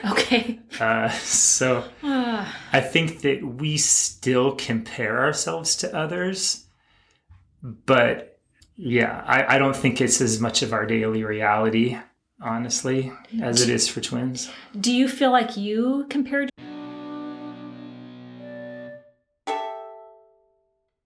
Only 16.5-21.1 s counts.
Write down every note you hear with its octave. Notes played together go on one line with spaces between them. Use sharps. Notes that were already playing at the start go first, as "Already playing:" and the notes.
B2 F#3 D4
D5
G4 A4 E5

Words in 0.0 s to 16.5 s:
Okay. Uh, so I think that we still compare ourselves to others, but yeah, I, I don't think it's as much of our daily reality, honestly, as it is for twins. Do you feel like you compared